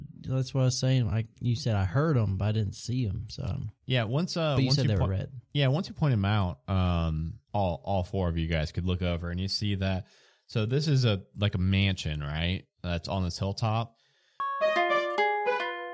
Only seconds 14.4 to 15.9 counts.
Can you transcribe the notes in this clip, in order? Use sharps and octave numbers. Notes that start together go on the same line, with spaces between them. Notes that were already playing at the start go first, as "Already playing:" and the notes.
Already playing: C#5
D#5
F4
D5
G#4
B4
F4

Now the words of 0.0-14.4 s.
that's what I was saying. I you said I heard them, but I didn't see them. So, yeah, once uh, but you once said they were red. Yeah, once you point them out, um, all all four of you guys could look over and you see that. So this is a like a mansion, right? That's on this hilltop.